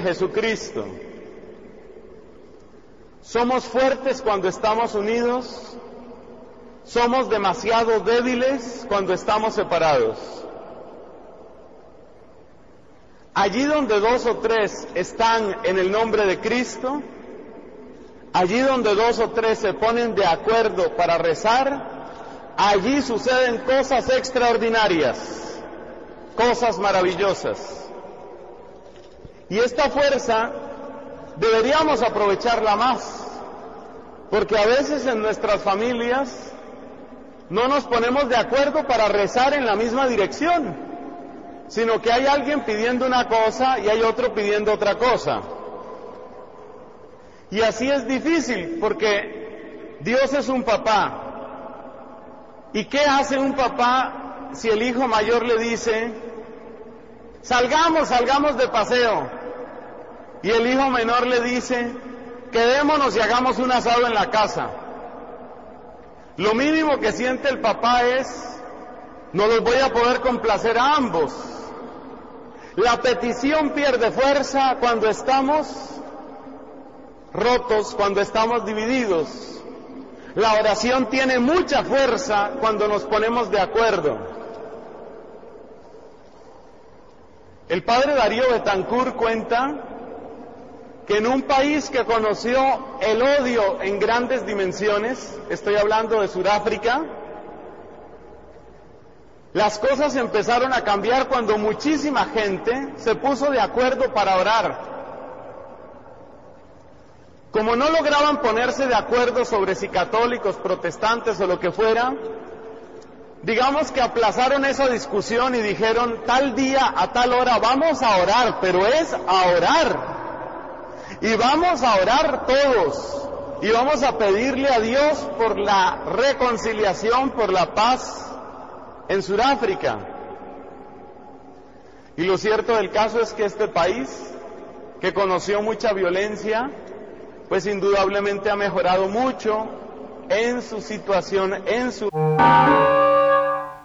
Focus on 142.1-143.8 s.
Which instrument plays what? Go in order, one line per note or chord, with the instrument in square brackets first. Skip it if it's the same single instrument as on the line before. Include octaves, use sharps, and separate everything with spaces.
[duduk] D#3 [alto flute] G5
[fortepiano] D#2 [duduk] C4 [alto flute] A#5 [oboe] D6
[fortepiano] D3 [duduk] C#5 [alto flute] G5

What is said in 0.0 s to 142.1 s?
Jesucristo. Somos fuertes cuando estamos unidos, somos demasiado débiles cuando estamos separados. Allí donde dos o tres están en el nombre de Cristo, allí donde dos o tres se ponen de acuerdo para rezar, allí suceden cosas extraordinarias, cosas maravillosas. Y esta fuerza deberíamos aprovecharla más, porque a veces en nuestras familias no nos ponemos de acuerdo para rezar en la misma dirección, sino que hay alguien pidiendo una cosa y hay otro pidiendo otra cosa. Y así es difícil, porque Dios es un papá. ¿Y qué hace un papá si el hijo mayor le dice, salgamos, salgamos de paseo? Y el hijo menor le dice, quedémonos y hagamos un asado en la casa. Lo mínimo que siente el papá es, no los voy a poder complacer a ambos. La petición pierde fuerza cuando estamos rotos, cuando estamos divididos. La oración tiene mucha fuerza cuando nos ponemos de acuerdo. El padre Darío Betancourt cuenta que en un país que conoció el odio en grandes dimensiones, estoy hablando de Sudáfrica, las cosas empezaron a cambiar cuando muchísima gente se puso de acuerdo para orar. Como no lograban ponerse de acuerdo sobre si católicos, protestantes o lo que fuera, digamos que aplazaron esa discusión y dijeron tal día a tal hora vamos a orar, pero es a orar. Y vamos a orar todos y vamos a pedirle a Dios por la reconciliación, por la paz en Sudáfrica. Y lo cierto del caso es que este país, que conoció mucha violencia, pues indudablemente ha mejorado mucho en su situación, en su